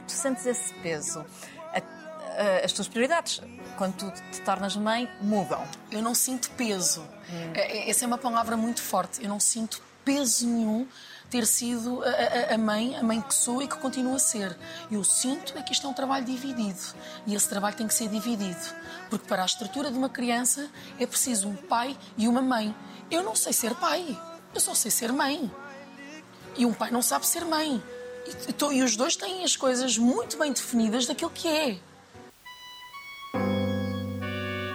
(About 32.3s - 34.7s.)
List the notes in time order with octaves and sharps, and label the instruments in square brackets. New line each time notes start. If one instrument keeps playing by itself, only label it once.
[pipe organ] B5
C#6
[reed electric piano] G2 B3 C4 [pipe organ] C#6 G#6
[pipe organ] F#4 C#5 D5